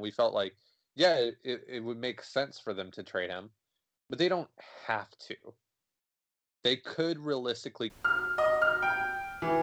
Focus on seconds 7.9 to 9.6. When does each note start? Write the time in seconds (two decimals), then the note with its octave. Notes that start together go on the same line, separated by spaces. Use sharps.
8.05 F6
8.38 D#5
8.62 F6
8.82 G5
9.42 E3